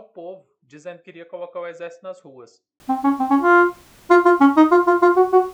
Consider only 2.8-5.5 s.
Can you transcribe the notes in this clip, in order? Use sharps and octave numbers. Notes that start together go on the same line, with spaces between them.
C4
C#4
C4
C#4
F4
F4
F4
C#4
D#4
F4
F4
F4
F#4
F#4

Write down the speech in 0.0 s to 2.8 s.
o povo, dizendo que iria colocar o exército nas ruas.